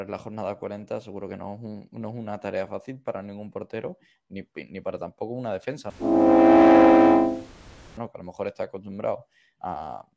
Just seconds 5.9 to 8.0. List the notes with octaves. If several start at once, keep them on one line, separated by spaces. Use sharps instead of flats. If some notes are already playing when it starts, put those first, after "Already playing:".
G#2 C4 C#4 E4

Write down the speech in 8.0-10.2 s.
¿no? Que a lo mejor está acostumbrado a,